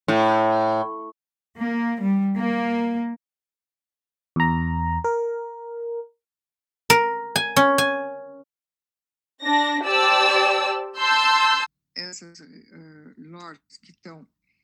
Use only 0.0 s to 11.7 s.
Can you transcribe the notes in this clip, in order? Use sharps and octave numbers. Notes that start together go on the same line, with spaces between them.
A2
A#3
G3
A#3
E2 A#5
A#4
A#4
G#5
C#4
G#5
D4 A#6
G4 C5 D5 A5 E6
A5 C6 E6 G6